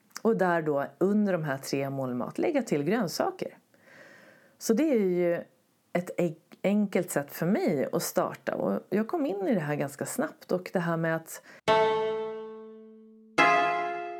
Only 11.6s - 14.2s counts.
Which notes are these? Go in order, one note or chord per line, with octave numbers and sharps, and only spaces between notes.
A3
F4 G#4 E5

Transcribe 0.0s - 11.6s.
Och där då under de här tre målen mat lägga till grönsaker. Så det är ju ett enkelt sätt för mig att starta. Och jag kom in i det här ganska snabbt och det här med att